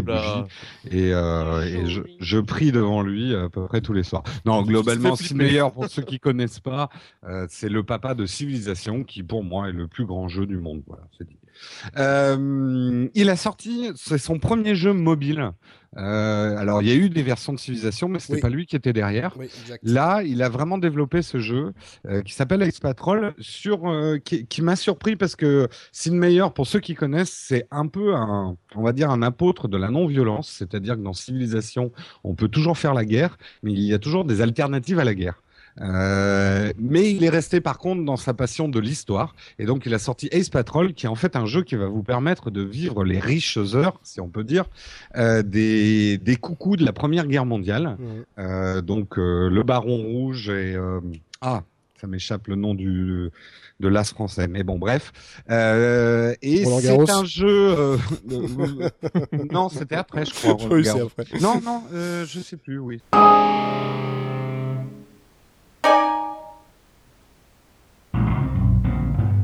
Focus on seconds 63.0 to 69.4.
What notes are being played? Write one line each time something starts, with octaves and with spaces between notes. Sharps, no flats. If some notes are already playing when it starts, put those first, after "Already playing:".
C3 G#3 C4 D4 G#4 D#5 D#6
D#4 D5 G#5
A1 A#2 D#3 G#3
C2 G#2 C#3 F3
C4
A#1 F#2
D1 A#1 C#3 C4
G2 B3